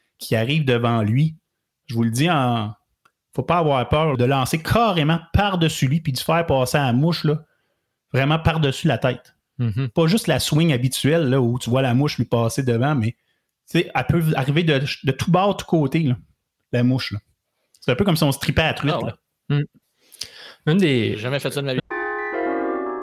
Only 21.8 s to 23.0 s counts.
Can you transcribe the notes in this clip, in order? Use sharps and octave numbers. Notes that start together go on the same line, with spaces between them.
D#4 F4 G#4 G5 A6
B6
E4 F#4 A#4 C5 E5 F5
C4 C#4 D5
F#4 G4
D#4